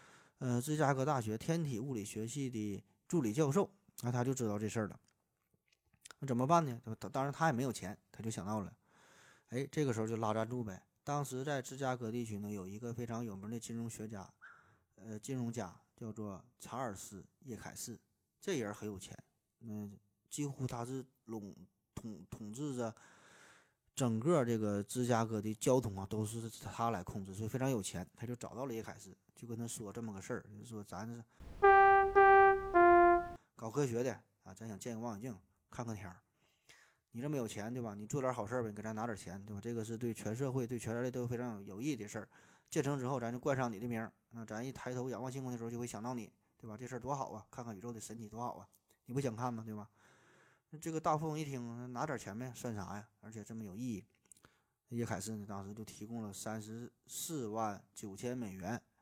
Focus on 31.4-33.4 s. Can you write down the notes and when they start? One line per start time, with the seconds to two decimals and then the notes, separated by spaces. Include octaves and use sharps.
31.63 G4
32.16 G4
32.75 F4